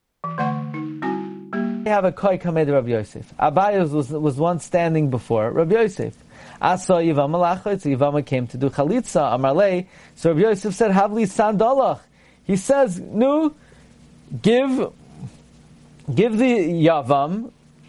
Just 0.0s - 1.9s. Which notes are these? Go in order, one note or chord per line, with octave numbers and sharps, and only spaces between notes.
E3
D3 A3 D5 F#5 C#6
D#4
G3 C4 E4 F#4 G#5
G3 A#3 G4